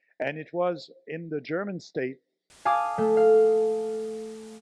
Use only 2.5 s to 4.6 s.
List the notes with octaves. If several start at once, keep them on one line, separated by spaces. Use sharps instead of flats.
F5 G#5 A5 D6 D#6
A3
F5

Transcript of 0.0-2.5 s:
and it was in the German state